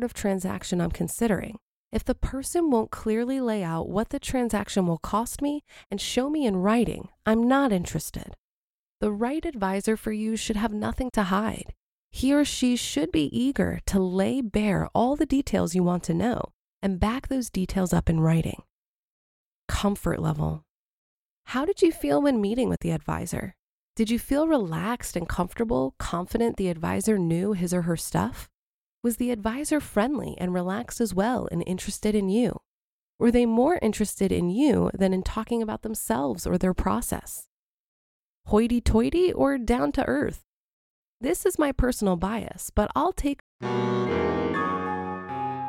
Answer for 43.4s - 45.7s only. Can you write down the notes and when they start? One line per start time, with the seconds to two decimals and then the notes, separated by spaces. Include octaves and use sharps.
43.62 B2 G3 A#3 F#4
44.07 E2 G#2 C4 A#4 C7
44.54 F#2 C#6 D#6 G#6 A6
44.85 G#5
45.29 C3 G#5